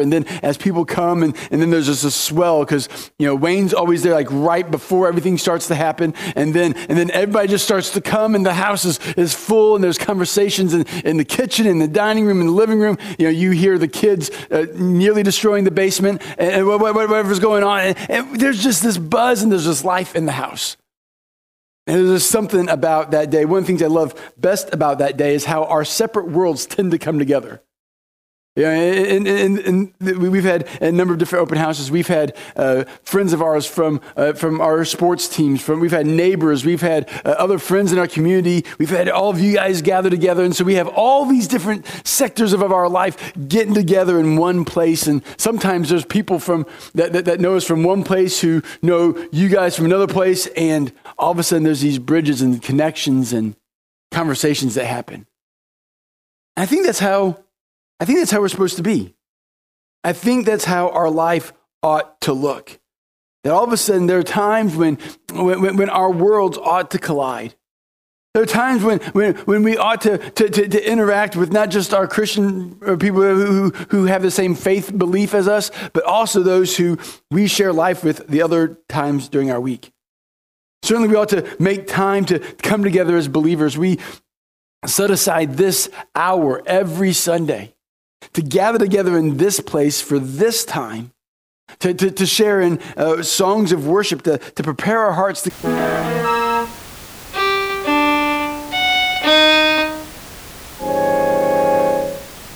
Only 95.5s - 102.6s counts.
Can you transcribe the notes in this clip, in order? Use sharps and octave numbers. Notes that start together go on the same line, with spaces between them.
E3 B3 G#4
A3 D#4
A#3 F5
A#5 E6
G4
D4
F#5
D#4
E2 G2 D#3 C5 C#5 G#5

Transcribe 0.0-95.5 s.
And then as people come and, and then there's just a swell because, you know, Wayne's always there like right before everything starts to happen. And then, and then everybody just starts to come and the house is, is full and there's conversations in, in the kitchen, in the dining room, in the living room. You know, you hear the kids uh, nearly destroying the basement and, and whatever's going on. And, and there's just this buzz and there's this life in the house. And there's something about that day. One of the things I love best about that day is how our separate worlds tend to come together. Yeah, and, and, and, we've had a number of different open houses. We've had uh, friends of ours from, uh, from our sports teams. From, we've had neighbors. We've had uh, other friends in our community. We've had all of you guys gather together. And so we have all these different sectors of, of our life getting together in one place. And sometimes there's people from, that, that, that know us from one place who know you guys from another place. And all of a sudden there's these bridges and connections and conversations that happen. I think that's how I think that's how we're supposed to be. I think that's how our life ought to look. That all of a sudden there are times when, when, when our worlds ought to collide. There are times when, when, when we ought to, to, to, to interact with not just our Christian uh, people who, who have the same faith belief as us, but also those who we share life with the other times during our week. Certainly, we ought to make time to come together as believers. We set aside this hour every Sunday to gather together in this place for this time, to, to, to share in uh, songs of worship, to, to prepare our hearts, to